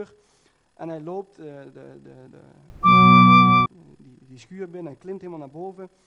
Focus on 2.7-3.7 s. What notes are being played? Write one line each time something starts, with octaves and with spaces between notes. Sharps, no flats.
B2 F#3 B3 D6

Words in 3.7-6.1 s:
die, die schuur binnen en klimt helemaal naar boven.